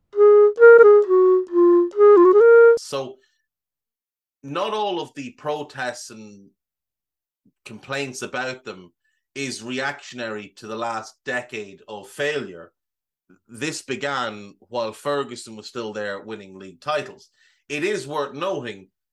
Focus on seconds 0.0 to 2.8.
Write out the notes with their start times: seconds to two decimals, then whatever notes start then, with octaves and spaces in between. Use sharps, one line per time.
0.15 G#4
0.60 A#4
0.79 A#4
0.84 G#4
1.06 F#4
1.51 F4
1.95 G#4
2.17 F4
2.25 F#4
2.33 G#4
2.41 A#4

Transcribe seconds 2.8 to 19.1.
So not all of the protests and complaints about them is reactionary to the last decade of failure this began while Ferguson was still there winning league titles. It is worth noting